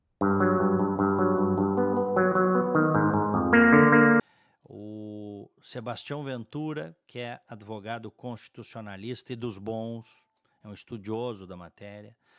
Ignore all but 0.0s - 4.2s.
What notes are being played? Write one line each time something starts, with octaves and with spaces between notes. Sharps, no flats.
G2
F#3
G2
G2
G2
F#3
G2
G2
B3
B3
F#3
F#3
B3
D#3
G#2
G#2
F2
A#3
D3
A#3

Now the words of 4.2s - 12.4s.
o Sebastião Ventura, que é advogado constitucionalista e dos bons, é um estudioso da matéria,